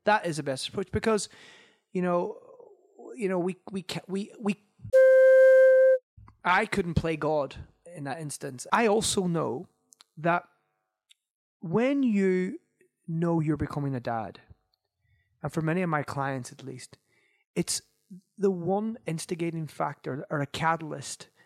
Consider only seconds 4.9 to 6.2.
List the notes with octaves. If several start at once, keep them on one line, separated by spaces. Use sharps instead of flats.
C5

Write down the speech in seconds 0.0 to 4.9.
That is the best approach because you know you know we we can we we